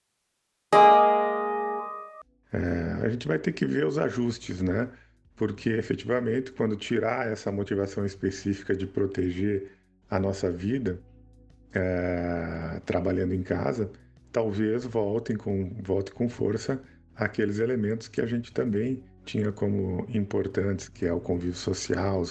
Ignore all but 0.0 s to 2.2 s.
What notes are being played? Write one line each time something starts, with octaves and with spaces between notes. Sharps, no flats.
G#3 A#3 G#4 D#5 D6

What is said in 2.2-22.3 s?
É, a gente vai ter que ver os ajustes, né? Porque efetivamente, quando tirar essa motivação específica de proteger a nossa vida, é, trabalhando em casa, talvez voltem com, volte com força aqueles elementos que a gente também tinha como importantes, que é o convívio social, os